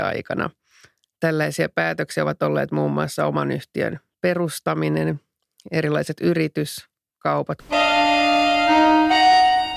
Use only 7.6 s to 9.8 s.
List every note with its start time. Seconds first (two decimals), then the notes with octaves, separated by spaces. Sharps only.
7.71 D4 D#5 F5
8.68 D#4
9.11 F#5 A#5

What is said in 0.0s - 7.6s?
aikana. Tällaisia päätöksiä ovat olleet muun muassa oman yhtiön perustaminen, erilaiset yrityskaupat,